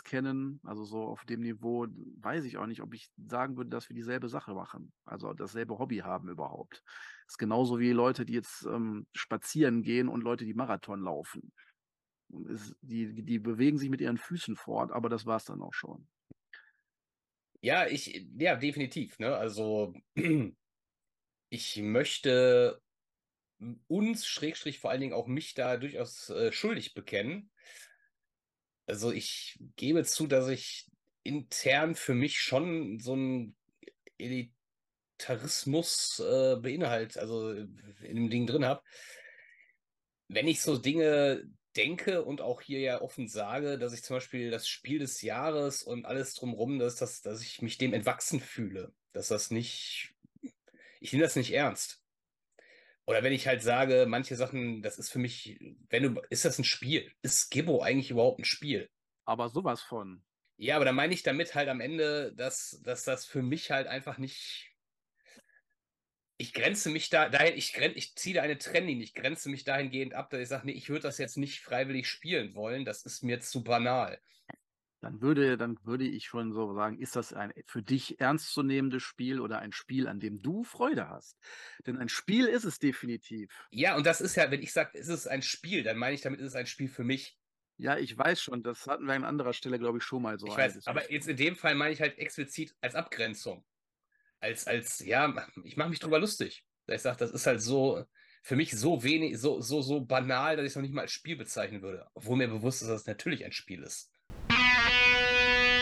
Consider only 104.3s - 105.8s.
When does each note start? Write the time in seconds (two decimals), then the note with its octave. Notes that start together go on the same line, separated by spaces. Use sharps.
104.50 A#3
104.55 B3
104.78 A#3
104.87 B3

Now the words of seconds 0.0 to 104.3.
kennen, also so auf dem Niveau, weiß ich auch nicht, ob ich sagen würde, dass wir dieselbe Sache machen. Also dasselbe Hobby haben überhaupt. Das ist genauso wie Leute, die jetzt ähm, spazieren gehen und Leute, die Marathon laufen. Es, die, die bewegen sich mit ihren Füßen fort, aber das war's dann auch schon. Ja, ich, ja, definitiv. Ne? Also ich möchte uns, Schrägstrich vor allen Dingen auch mich da durchaus äh, schuldig bekennen. Also ich gebe zu, dass ich intern für mich schon so ein Elitarismus äh, beinhaltet, also in dem Ding drin habe. Wenn ich so Dinge denke und auch hier ja offen sage, dass ich zum Beispiel das Spiel des Jahres und alles drumherum, dass, das, dass ich mich dem entwachsen fühle, dass das nicht, ich nehme das nicht ernst. Oder wenn ich halt sage, manche Sachen, das ist für mich, wenn du, ist das ein Spiel? Ist Gibbo eigentlich überhaupt ein Spiel? Aber sowas von. Ja, aber da meine ich damit halt am Ende, dass, dass das für mich halt einfach nicht. Ich grenze mich da, dahin, ich, gren, ich ziehe da eine Trennlinie, ich grenze mich dahingehend ab, dass ich sage, nee, ich würde das jetzt nicht freiwillig spielen wollen, das ist mir zu banal dann würde, dann würde ich schon so sagen, ist das ein für dich ernstzunehmendes Spiel oder ein Spiel, an dem du Freude hast? Denn ein Spiel ist es definitiv. Ja, und das ist ja, wenn ich sage, ist es ein Spiel, dann meine ich damit, ist es ein Spiel für mich. Ja, ich weiß schon, das hatten wir an anderer Stelle, glaube ich, schon mal so. Ich weiß, aber jetzt in dem Fall meine ich halt explizit als Abgrenzung. Als, als, ja, ich mache mich drüber lustig. Ich sage, das ist halt so, für mich so wenig, so, so, so banal, dass ich es noch nicht mal als Spiel bezeichnen würde. Obwohl mir bewusst ist, dass es natürlich ein Spiel ist.